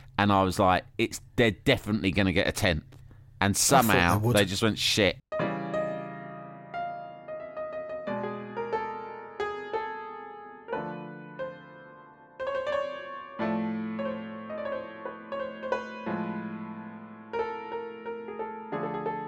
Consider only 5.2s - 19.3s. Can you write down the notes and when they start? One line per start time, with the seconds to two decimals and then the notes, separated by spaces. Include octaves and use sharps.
5.32 D#5
5.39 C#3 E3 G3 D5
5.74 D#5
6.74 F5
7.28 D#5
7.40 E5
7.57 D#5
7.73 D#5
7.89 D#5
8.07 B2 G#3 D5
8.23 G#4
8.57 A#4
8.73 A4
9.40 G#4
9.73 A4
10.68 A#4
10.72 D3 F3 A3 B4
11.39 C5
12.40 C5
12.47 C#5
12.55 C5
12.67 D5
12.72 C#5
13.39 A2 F3 A3 D5
13.99 C#5
14.05 C5
14.50 D#5
14.58 D5
14.65 C#5
14.72 C5
15.05 B4
15.32 C#5
15.39 C5
15.63 C5
15.72 B4
16.06 A2 F3 G#3
17.33 A#4
17.39 A4
17.72 A#4
18.06 A#4
18.28 G#4
18.39 A4
18.72 D3 F3 A3 G#4
18.83 A4
18.94 G#4
19.06 A4